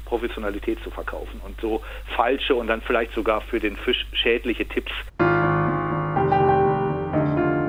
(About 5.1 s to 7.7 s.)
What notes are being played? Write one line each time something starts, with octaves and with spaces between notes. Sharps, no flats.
G#1 F4
G#1
G#1
G#1
F1 G4
G4
F1
G4
F1
F1
D2 D#4
D2 F4